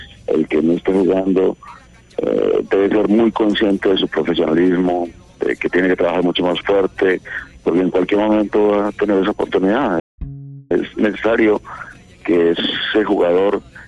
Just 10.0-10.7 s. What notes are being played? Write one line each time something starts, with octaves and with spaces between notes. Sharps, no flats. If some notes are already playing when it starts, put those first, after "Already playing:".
C#3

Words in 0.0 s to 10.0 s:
el que no esté jugando, eh, debe ser muy consciente de su profesionalismo, de que tiene que trabajar mucho más fuerte, porque en cualquier momento va a tener esa oportunidad.